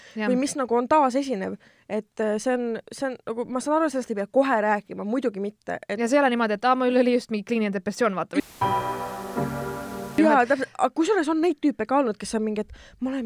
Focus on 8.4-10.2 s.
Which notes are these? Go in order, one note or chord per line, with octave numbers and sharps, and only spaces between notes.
B1 B2 G3 B3 G5 B5
C#2 C#3 G3 A#3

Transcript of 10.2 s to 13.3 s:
jaa, täpselt, aga kusjuures on neid tüüpe ka olnud, kes on mingi, et ma olen